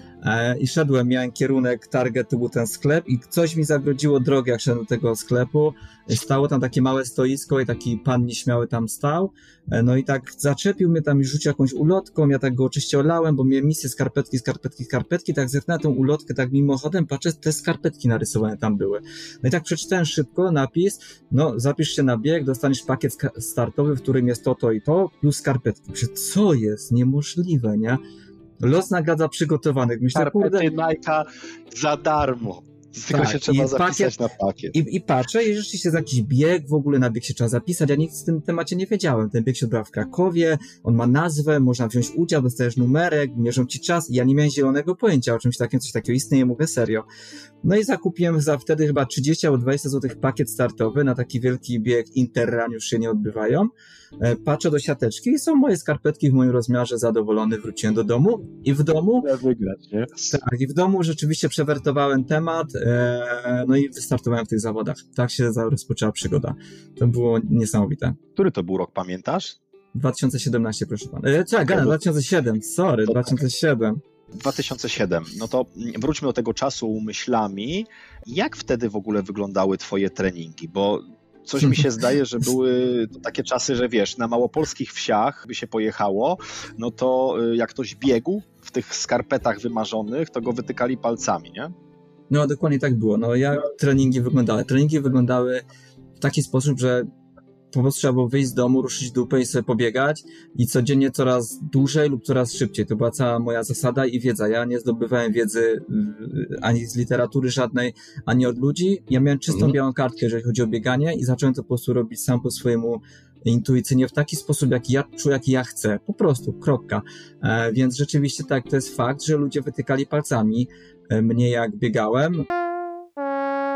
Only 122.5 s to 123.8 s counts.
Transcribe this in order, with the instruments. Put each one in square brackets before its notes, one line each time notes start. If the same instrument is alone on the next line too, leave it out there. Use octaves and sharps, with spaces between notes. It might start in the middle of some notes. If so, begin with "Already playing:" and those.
Already playing: [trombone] F4
C#4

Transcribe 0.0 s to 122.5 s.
E, i szedłem, miałem kierunek, target to był ten sklep i coś mi zagrodziło drogę, jak szedłem do tego sklepu. Stało tam takie małe stoisko i taki pan nieśmiały tam stał. E, no i tak zaczepił mnie tam i rzucił jakąś ulotką, ja tak go oczywiście olałem, bo miałem misję skarpetki, skarpetki, skarpetki, tak zerknąłem tą ulotkę tak mimochodem, patrzę, te skarpetki narysowane tam były. No i tak przeczytałem szybko napis, no zapisz się na bieg, dostaniesz pakiet startowy, w którym jest to, to i to, plus skarpetki. Myślę, co jest? Niemożliwe, nie? Los nagradza przygotowanych. Myślę, Skarpety kurde... Nike'a za darmo. Tylko tak, się trzeba zapisać pakiet, na pakiet. I, I patrzę, i rzeczywiście jest jakiś bieg, w ogóle na bieg się trzeba zapisać. Ja nic w tym temacie nie wiedziałem. Ten bieg się odbywa w Krakowie, on ma nazwę, można wziąć udział, dostajesz numerek, mierzą ci czas. I ja nie miałem zielonego pojęcia o czymś takim, coś takiego istnieje, mówię serio. No i zakupiłem za wtedy chyba 30 albo 20 zł pakiet startowy na taki wielki bieg Interran, już się nie odbywają. E, patrzę do siateczki i są moje skarpetki w moim rozmiarze, zadowolony, wróciłem do domu i w domu... wygrać, nie? Tak, i w domu rzeczywiście przewertowałem temat, no i wystartowałem w tych zawodach. Tak się rozpoczęła przygoda. To było niesamowite. Który to był rok, pamiętasz? 2017, proszę pana. E, czekaj, 2007, sorry, 2007. 2007. No to wróćmy do tego czasu myślami. Jak wtedy w ogóle wyglądały Twoje treningi? Bo Coś mi się zdaje, że były takie czasy, że wiesz, na małopolskich wsiach by się pojechało, no to y, jak ktoś biegł w tych skarpetach wymarzonych, to go wytykali palcami, nie? No dokładnie tak było. No jak treningi wyglądały? Treningi wyglądały w taki sposób, że po prostu trzeba było wyjść z domu, ruszyć dupę i sobie pobiegać i codziennie coraz dłużej lub coraz szybciej. To była cała moja zasada i wiedza. Ja nie zdobywałem wiedzy ani z literatury żadnej, ani od ludzi. Ja miałem czystą mhm. białą kartkę, jeżeli chodzi o bieganie i zacząłem to po prostu robić sam po swojemu intuicyjnie w taki sposób, jaki ja czuję, jaki ja chcę. Po prostu, kropka. E, więc rzeczywiście tak, to jest fakt, że ludzie wytykali palcami mnie jak biegałem.